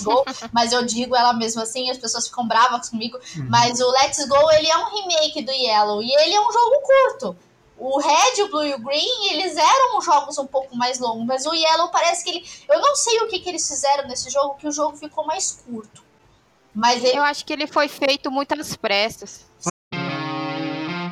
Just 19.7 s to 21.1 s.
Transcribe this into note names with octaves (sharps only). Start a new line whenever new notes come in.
C#3 F3
D#3
F3